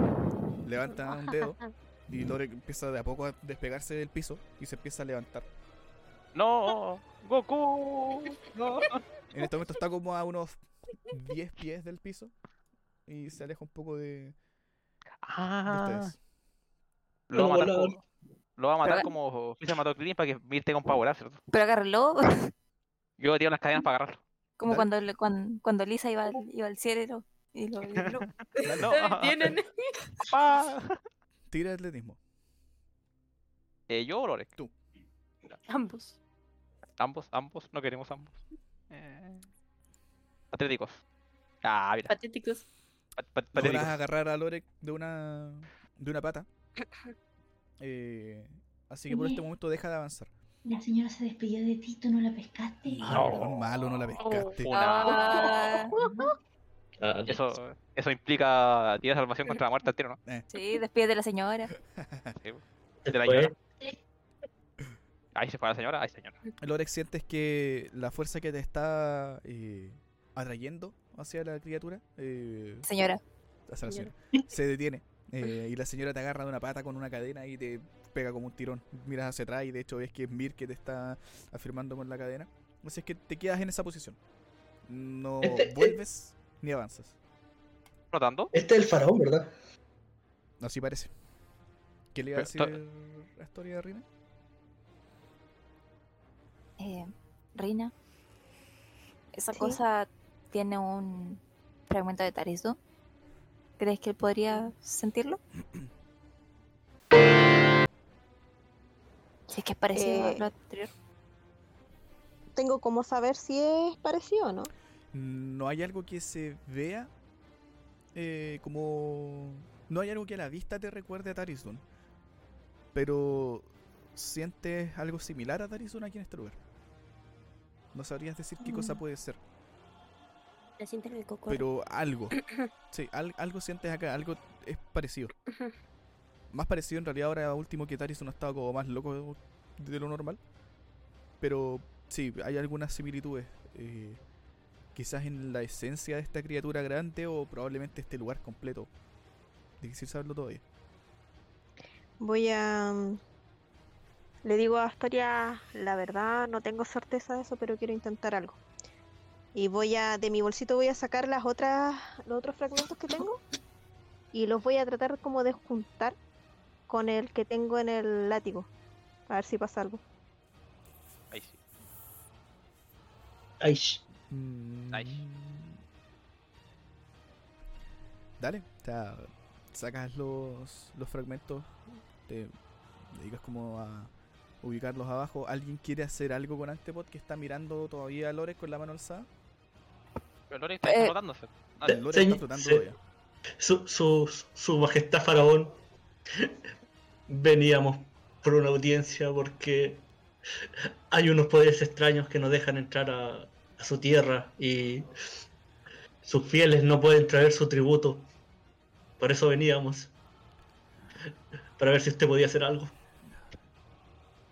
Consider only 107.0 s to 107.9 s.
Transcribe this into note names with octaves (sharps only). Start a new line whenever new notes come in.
A2 D3 E4 F4 G4 A#4 C5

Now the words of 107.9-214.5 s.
Si es que es parecido Eh, a lo anterior. Tengo como saber si es parecido o no. No hay algo que se vea eh, como... No hay algo que a la vista te recuerde a Tarisdun. Pero sientes algo similar a Tarisdun aquí en este lugar. No sabrías decir qué cosa Mm. puede ser. La sienten en el coco. pero algo. Sí, al- algo sientes acá, algo es parecido. Más parecido en realidad ahora último que Taris no estaba como más loco de lo normal. Pero sí, hay algunas similitudes. eh, quizás en la esencia de esta criatura grande o probablemente este lugar completo. Difícil saberlo todavía. Voy a... mm, Le digo a Astoria, la verdad, no tengo certeza de eso, pero quiero intentar algo. Y voy a, de mi bolsito voy a sacar las otras, los otros fragmentos que tengo y los voy a tratar como de juntar con el que tengo en el látigo. A ver si pasa algo. Ahí sí. Ay, sh- Mm, Ay. Dale, o sea, sacas los, los fragmentos, te dedicas como a ubicarlos abajo. ¿Alguien quiere hacer algo con Antepod que está mirando todavía a Lore con la mano alzada? Pero Lore está Eh. Dale. Lore está señ- flotando sí. todavía. Su, su, su majestad faraón. Veníamos por una audiencia porque hay unos poderes extraños que no dejan entrar a, a su tierra y sus fieles no pueden traer su tributo. Por eso veníamos. Para ver si usted podía hacer algo.